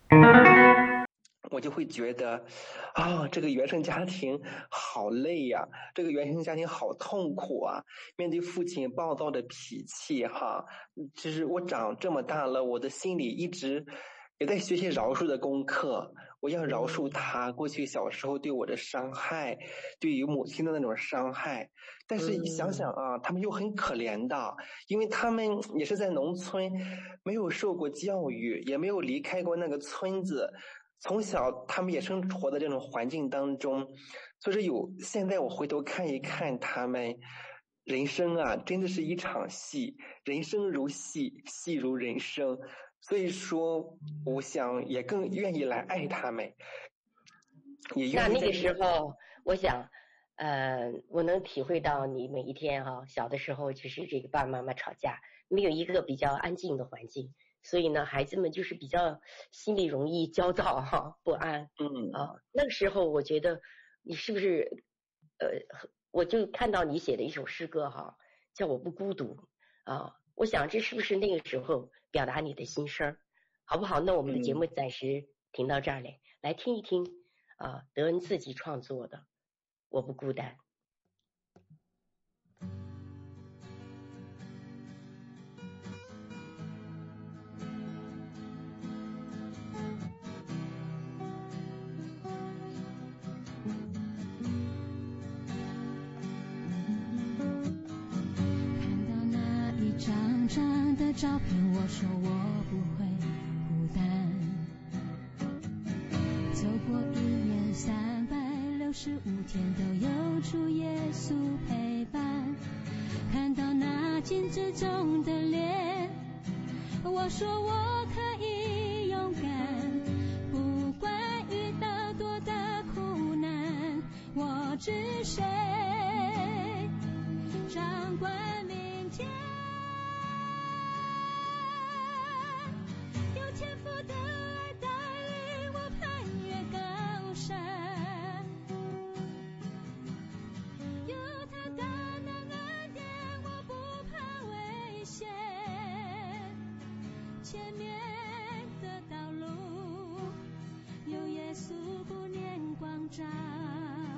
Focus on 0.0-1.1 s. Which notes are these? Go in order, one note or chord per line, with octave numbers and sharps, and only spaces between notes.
D#3
A#3
B3
F#4
B3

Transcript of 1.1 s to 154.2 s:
我就会觉得啊，这个原生家庭好累呀，这个原生家庭好痛苦啊！面对父亲暴躁的脾气，哈，其实我长这么大了，我的心里一直。也在学习饶恕的功课，我要饶恕他过去小时候对我的伤害，对于母亲的那种伤害。但是想想啊，他们又很可怜的，因为他们也是在农村，没有受过教育，也没有离开过那个村子，从小他们也生活在这种环境当中。所以说有现在我回头看一看他们，人生啊，真的是一场戏，人生如戏，戏如人生。所以说，我想也更愿意来爱他们。也愿意那那个时候，我想，呃，我能体会到你每一天哈、啊，小的时候就是这个爸爸妈妈吵架，没有一个比较安静的环境，所以呢，孩子们就是比较心里容易焦躁哈、啊，不安。嗯啊，那个时候我觉得你是不是，呃，我就看到你写的一首诗歌哈、啊，叫我不孤独啊。我想，这是不是那个时候表达你的心声，好不好？那我们的节目暂时停到这儿来，嗯、来听一听啊，德恩自己创作的《我不孤单》。照片，我说我不会孤单。走过一年三百六十五天，都有主耶稣陪伴。看到那镜子中的脸，我说我可以勇敢。不管遇到多大苦难，我只身我的爱带领我攀越高山，有他的恩典我不怕危险，前面的道路有耶稣不念光照，